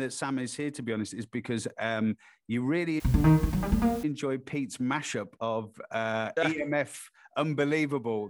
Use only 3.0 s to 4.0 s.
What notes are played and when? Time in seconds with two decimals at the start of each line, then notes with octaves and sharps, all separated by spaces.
3.05 C3
3.14 D3
3.24 D#3
3.43 D#3
3.53 F#3
3.63 G3
3.72 A3
3.82 A#3